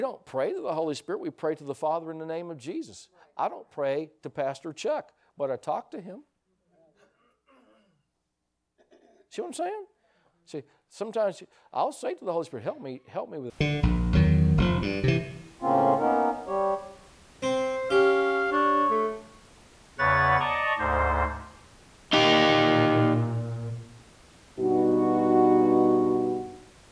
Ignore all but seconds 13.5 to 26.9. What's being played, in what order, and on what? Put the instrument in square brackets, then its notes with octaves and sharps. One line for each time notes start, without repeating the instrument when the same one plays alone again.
[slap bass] D3
A#1
E2 D#3 F#3
F1 B2 F3
G2
C3 E3
[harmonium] A2 C#3 A#3 C4 C#4 F4
A#3 B3 C#4 D#4 A#4
G3 G4 C#5
[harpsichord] C4 [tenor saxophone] C5
[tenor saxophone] C#4 [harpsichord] G4 [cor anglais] F5
[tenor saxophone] D4 [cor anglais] C#5
[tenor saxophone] A3
[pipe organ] E2 C#3 B4 C#5 F#5 A6
D5 D#5 A5 A#5 C#6
D2 G#2 C5
[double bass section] A#2 [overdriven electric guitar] D#4 G4
[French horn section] G2 B2 D#4 F#4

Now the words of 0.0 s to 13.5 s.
don't pray to the Holy Spirit, we pray to the Father in the name of Jesus. I don't pray to Pastor Chuck, but I talk to him. See what I'm saying? See, sometimes I'll say to the Holy Spirit, help me, help me with